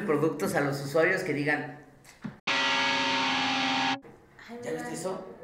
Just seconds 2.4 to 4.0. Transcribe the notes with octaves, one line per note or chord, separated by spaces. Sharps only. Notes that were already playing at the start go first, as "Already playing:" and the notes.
C3 C#4